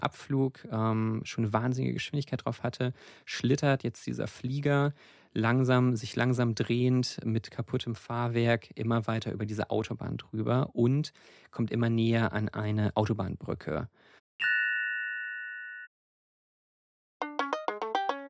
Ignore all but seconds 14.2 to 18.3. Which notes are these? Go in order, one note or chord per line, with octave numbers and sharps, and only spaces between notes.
F#6 A6 A#6 E7 F7
D4
C#4
D#5
G#3
A3
G4
C#4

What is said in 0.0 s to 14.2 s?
Abflug ähm, schon eine wahnsinnige Geschwindigkeit drauf hatte, schlittert jetzt dieser Flieger langsam, sich langsam drehend mit kaputtem Fahrwerk immer weiter über diese Autobahn drüber und kommt immer näher an eine Autobahnbrücke